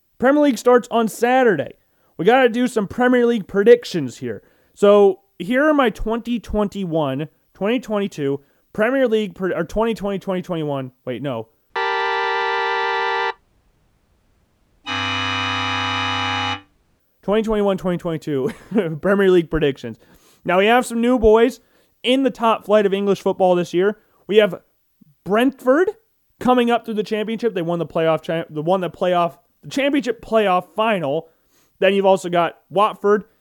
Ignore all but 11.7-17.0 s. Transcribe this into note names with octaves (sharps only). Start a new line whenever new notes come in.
G4 A#4 A5 B5
G2 C4 G#5 B5 D#6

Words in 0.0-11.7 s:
Premier League starts on Saturday. We got to do some Premier League predictions here. So here are my 2021, 2022 Premier League, or 2020, 2021. Wait, no.